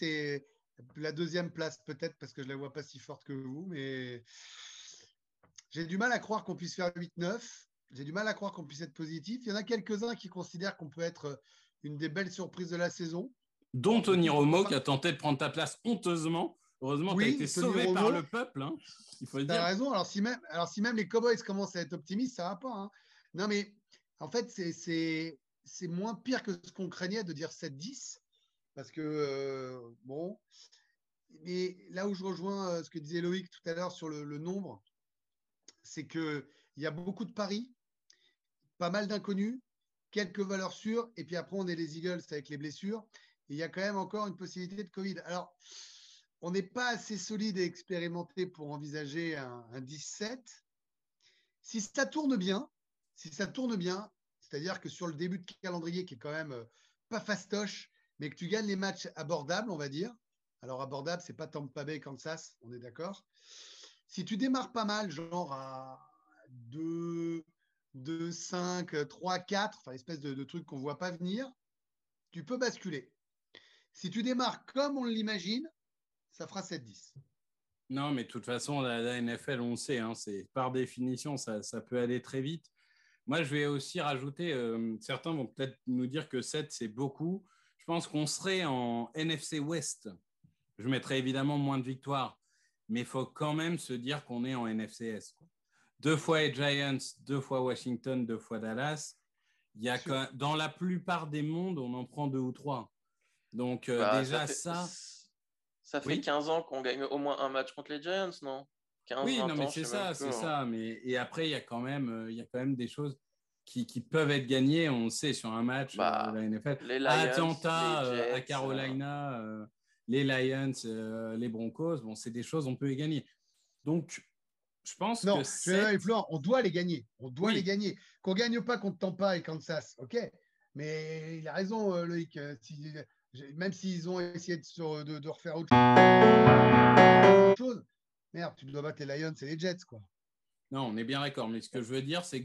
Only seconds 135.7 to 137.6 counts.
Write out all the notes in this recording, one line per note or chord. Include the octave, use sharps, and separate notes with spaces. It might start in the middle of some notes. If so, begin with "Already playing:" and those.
B2
F#3
A3
B1
B2
F#3
G3